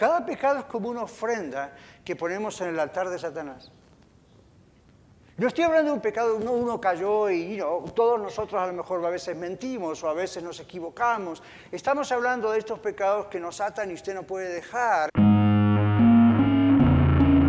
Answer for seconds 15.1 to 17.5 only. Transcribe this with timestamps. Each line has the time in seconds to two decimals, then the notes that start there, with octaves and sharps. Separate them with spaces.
15.17 G#2 G#3
15.99 A#3
16.39 C#4
16.79 E2 C#3 B3
17.20 C#4